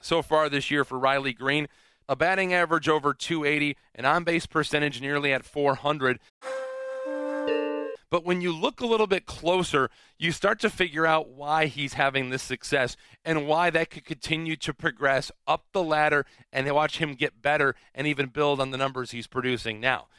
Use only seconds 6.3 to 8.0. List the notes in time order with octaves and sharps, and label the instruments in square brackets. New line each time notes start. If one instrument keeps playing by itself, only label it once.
[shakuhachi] C5
[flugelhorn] D4
[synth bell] A4 A#4